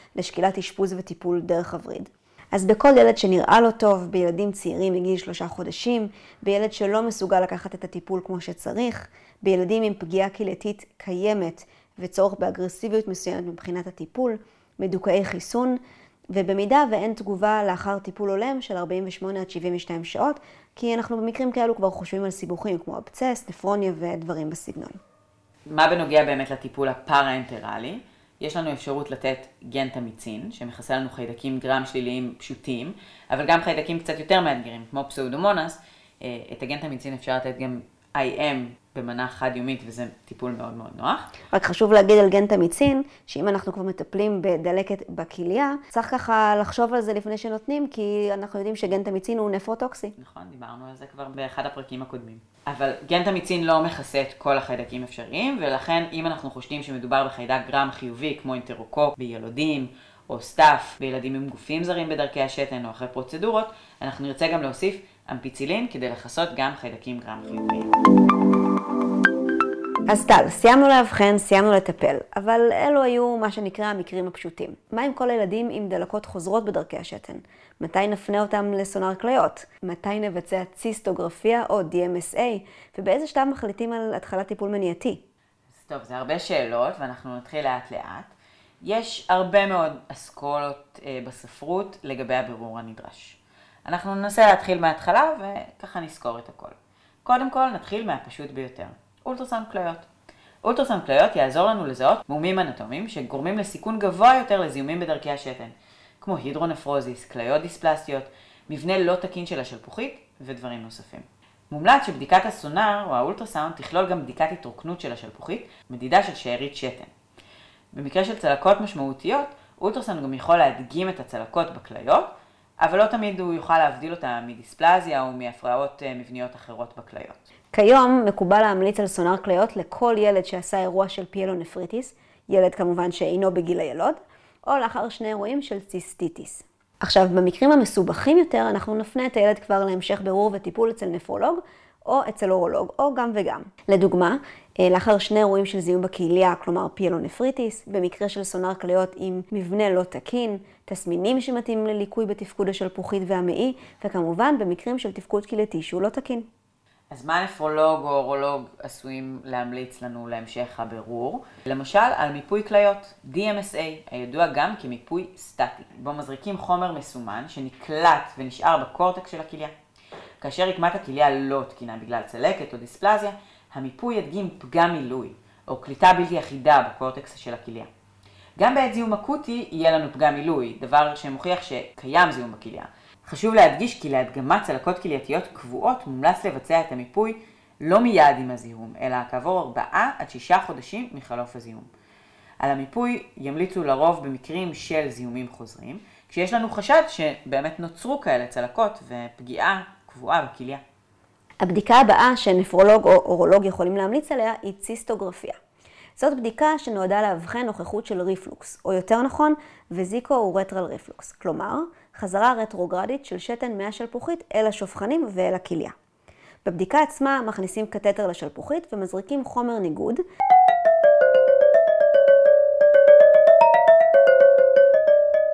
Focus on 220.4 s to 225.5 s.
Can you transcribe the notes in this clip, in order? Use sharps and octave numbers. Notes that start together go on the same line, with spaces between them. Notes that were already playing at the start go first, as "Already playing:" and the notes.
Already playing: G5 G#5
F#5
F5
E5
D5
C5
C5
C#5
D5
E5
D#5
D5
C#5
C#5
D5
D5
C#5
D5
D#5
D#5
E5
A#5
F5
E5
F5
C#5
C5
C#5
C5
C#5
D#5
D5
D#5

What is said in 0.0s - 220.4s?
לשקילת אשפוז וטיפול דרך הווריד? אז בכל ילד שנראה לו טוב, בילדים צעירים מגיל שלושה חודשים, בילד שלא מסוגל לקחת את הטיפול כמו שצריך, בילדים עם פגיעה קהילתית קיימת וצורך באגרסיביות מסוימת מבחינת הטיפול, מדוכאי חיסון, ובמידה ואין תגובה לאחר טיפול הולם של 48 עד 72 שעות, כי אנחנו במקרים כאלו כבר חושבים על סיבוכים כמו אבצס, נפרוניה ודברים בסגנון. מה בנוגע באמת לטיפול הפארה-אנטרלי? יש לנו אפשרות לתת גנטמיצין, שמכסה לנו חיידקים גרם שליליים פשוטים, אבל גם חיידקים קצת יותר מאתגרים, כמו פסאודומונס. אה, את הגנטמיצין אפשר לתת גם IM במנה חד-יומית, וזה טיפול מאוד מאוד נוח. רק חשוב להגיד על גנטמיצין, שאם אנחנו כבר מטפלים בדלקת בכליה, צריך ככה לחשוב על זה לפני שנותנים, כי אנחנו יודעים שגנטמיצין הוא נפרוטוקסי. נכון, דיברנו על זה כבר באחד הפרקים הקודמים. אבל גנטמיצין לא מכסה את כל החיידקים אפשריים, ולכן אם אנחנו חושדים שמדובר בחיידק גרם חיובי, כמו אנטרוקוק בילודים, או Staph בילדים עם גופים זרים בדרכי השתן או אחרי פרוצדורות, אנחנו נרצה גם להוסיף אמפיצילין כדי לכסות גם חיידקים גרם חיוביים. אז טל, סיימנו לאבחן, סיימנו לטפל, אבל אלו היו מה שנקרא המקרים הפשוטים. מה עם כל הילדים עם דלקות חוזרות בדרכי השתן? מתי נפנה אותם לסונר כליות? מתי נבצע ציסטוגרפיה או DMSA? ובאיזה שלב מחליטים על התחלת טיפול מניעתי? אז טוב, זה הרבה שאלות, ואנחנו נתחיל לאט לאט. יש הרבה מאוד אסכולות אה, בספרות לגבי הבירור הנדרש. אנחנו ננסה להתחיל מההתחלה וככה נזכור את הכל. קודם כל נתחיל מהפשוט ביותר, אולטרסאונד כליות. אולטרסאונד כליות יעזור לנו לזהות מומים אנטומיים שגורמים לסיכון גבוה יותר לזיהומים בדרכי השתן, כמו הידרונפרוזיס, כליות דיספלסטיות, מבנה לא תקין של השלפוחית ודברים נוספים. מומלץ שבדיקת הסונאר או האולטרסאונד תכלול גם בדיקת התרוקנות של השלפוחית, מדידה של שארית שתן. במקרה של צלקות משמעותיות, אולטרסאונד גם יכול להדגים את הצלקות בכליות, אבל לא תמיד הוא יוכל להבדיל אותה מדיספלזיה או מהפרעות אה, מבניות אחרות בכליות. כיום מקובל להמליץ על סונר כליות לכל ילד שעשה אירוע של פיאלונפריטיס, ילד כמובן שאינו בגיל הילוד, או לאחר שני אירועים של ציסטיטיס. עכשיו, במקרים המסובכים יותר, אנחנו נפנה את הילד כבר להמשך בירור וטיפול אצל נפרולוג, או אצל אורולוג, או גם וגם. לדוגמה, אה, לאחר שני אירועים של זיהום בכליה, כלומר פיאלונפריטיס, במקרה של סונר כליות עם מבנה לא תקין, תסמינים שמתאים לליקוי בתפקוד השלפוחית והמעי, וכמובן במקרים של תפקוד קהילתי שהוא לא תקין. אז מה נפרולוג או אורולוג עשויים להמליץ לנו להמשך הבירור? למשל, על מיפוי כליות, DMSA, הידוע גם כמיפוי סטטי, בו מזריקים חומר מסומן שנקלט ונשאר בקורטקס של הכליה. כאשר רקמת הכליה לא תקינה בגלל צלקת או דיספלזיה, המיפוי ידגים פגם מילוי, או קליטה בלתי אחידה בקורטקס של הכליה. גם בעת זיהום אקוטי יהיה לנו פגם מילוי, דבר שמוכיח שקיים זיהום בכליה. חשוב להדגיש כי להדגמת צלקות כלייתיות קבועות מומלץ לבצע את המיפוי לא מיד עם הזיהום, אלא כעבור 4 עד 6 חודשים מחלוף הזיהום. על המיפוי ימליצו לרוב במקרים של זיהומים חוזרים, כשיש לנו חשד שבאמת נוצרו כאלה צלקות ופגיעה קבועה בכליה. הבדיקה הבאה שנפרולוג או אורולוג יכולים להמליץ עליה היא ציסטוגרפיה. זאת בדיקה שנועדה לאבחן נוכחות של ריפלוקס, או יותר נכון, וזיקו-אורטרל ריפלוקס, כלומר, חזרה רטרוגרדית של שתן מהשלפוחית אל השופכנים ואל הכליה. בבדיקה עצמה מכניסים קתטר לשלפוחית ומזריקים חומר ניגוד,